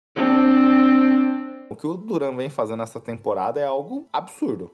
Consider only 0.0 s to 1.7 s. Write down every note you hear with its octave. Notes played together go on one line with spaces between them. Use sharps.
C4 D4